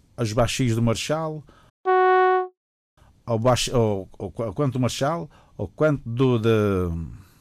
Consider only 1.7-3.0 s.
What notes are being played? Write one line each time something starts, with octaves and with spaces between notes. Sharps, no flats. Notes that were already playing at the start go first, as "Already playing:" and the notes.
F#4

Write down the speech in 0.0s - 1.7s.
aos Baixis do Marchal,